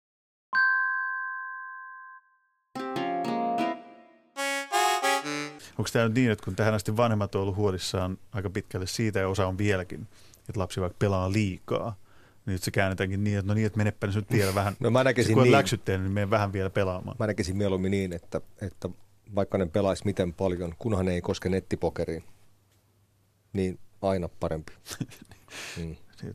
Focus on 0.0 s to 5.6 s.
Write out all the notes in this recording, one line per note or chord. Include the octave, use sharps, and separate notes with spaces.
C6 G6 G#6
C4 G4
F3 C#4
G#3 A#3
B3 E4 A#4 C5
C#4
F4 F#4 G#4
C#4 G4 G#4
D3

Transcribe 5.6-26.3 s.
Onko tämä nyt niin, että kun tähän asti vanhemmat on ollut huolissaan aika pitkälle siitä ja osa on vieläkin, että lapsi vaikka pelaa liikaa, nyt se käännetäänkin niin, että no niin, että menepä nyt vielä vähän, No mä näkisin kun on niin. läksyt tehnyt, niin mene vähän vielä pelaamaan. Mä näkisin mieluummin niin, että, että vaikka ne pelaisi miten paljon, kunhan ne ei koske nettipokeriin, niin aina parempi. Mm.